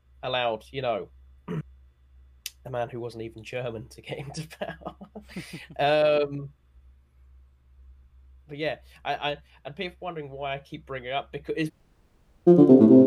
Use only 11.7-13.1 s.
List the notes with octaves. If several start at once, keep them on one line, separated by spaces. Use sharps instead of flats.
F3
D3
C3
A2
C3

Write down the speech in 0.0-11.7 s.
allowed you know a man who wasn't even german to get into power. Um but yeah I, I and people wondering why i keep bringing it up because is